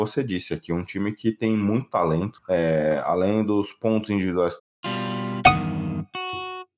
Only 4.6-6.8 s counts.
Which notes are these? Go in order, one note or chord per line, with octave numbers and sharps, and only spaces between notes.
B2 G3 F4
E2 G2 D#3 F#5 D#6
F#4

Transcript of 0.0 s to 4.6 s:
você disse aqui, um time que tem muito talento, é, além dos pontos individuais que